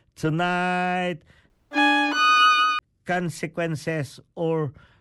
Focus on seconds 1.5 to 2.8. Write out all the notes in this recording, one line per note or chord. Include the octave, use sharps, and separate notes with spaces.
D4 G#5
D#6 F#6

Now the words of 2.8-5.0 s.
consequences or